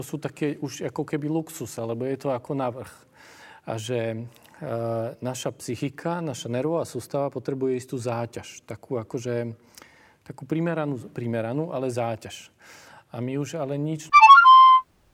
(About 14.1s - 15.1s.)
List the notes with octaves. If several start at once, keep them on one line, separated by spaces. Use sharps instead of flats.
D6
A5
C#6
F6
C6